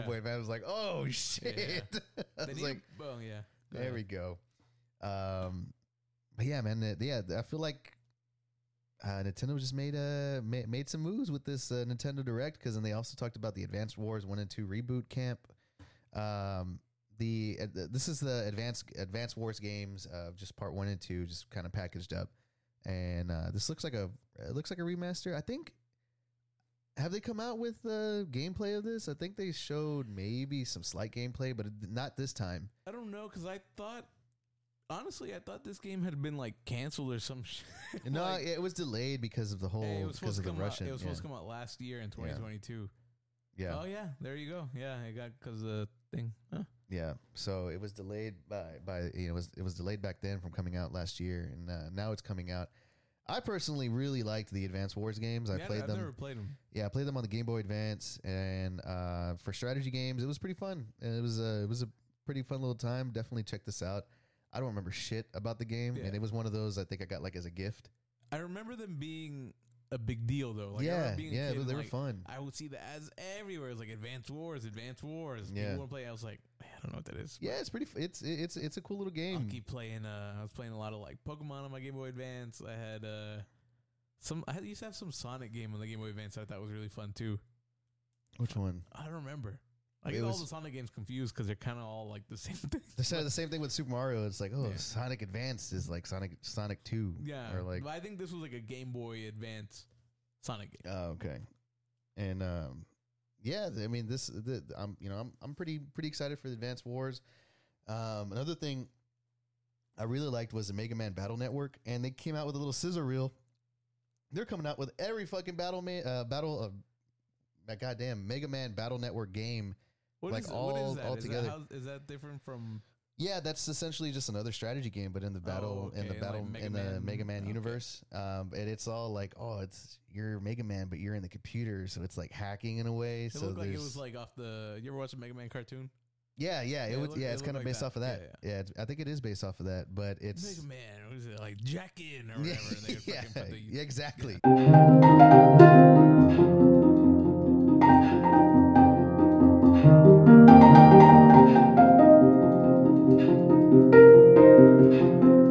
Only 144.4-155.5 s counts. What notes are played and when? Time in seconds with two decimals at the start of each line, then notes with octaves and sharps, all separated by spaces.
144.44 C3 G5
144.66 D#3
144.74 G5
144.88 C4
145.02 A#5
145.09 D#4
145.19 F5
145.31 C3 G5
145.52 D#3
145.59 F4
145.74 C4
145.95 D#4
146.17 F2
146.38 F3
146.60 C4
146.82 D#4
147.03 F2
147.25 F3
147.46 C4
147.68 D#4
147.81 A#5
147.89 F2 G5
148.11 F3
148.24 A#5
148.32 D#4 G5
148.54 F2
148.75 F2 G5
148.97 F3
149.18 D#4
149.40 F2
149.62 F2
149.83 D#3
150.05 G3
150.26 A#3
150.48 F2 G5
150.61 A#5
150.69 D#3
150.75 G5
150.91 G3 G5
151.00 A#5
151.09 G5
151.12 A#3
151.30 G5
151.34 C3 A#5
151.55 F3 G5
151.77 C4 F5
151.98 D#4 D#5
152.21 C3
152.42 F3
152.64 C4
152.85 D#4
153.07 C3
153.28 F3
153.49 D#4
153.71 C3
153.92 C3 A#4
154.14 F3
154.36 D#4 C5
154.57 C3
154.79 C3
155.00 F3
155.22 C4